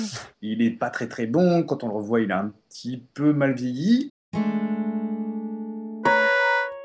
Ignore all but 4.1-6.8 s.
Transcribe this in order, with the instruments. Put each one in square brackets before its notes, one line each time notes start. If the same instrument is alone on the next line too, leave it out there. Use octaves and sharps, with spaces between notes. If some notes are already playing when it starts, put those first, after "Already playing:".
[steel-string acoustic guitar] G#3 A3 D4
[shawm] B4 [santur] C#5 [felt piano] A#5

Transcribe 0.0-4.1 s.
Il n'est pas très très bon. Quand on le revoit, il est un petit peu mal vieilli.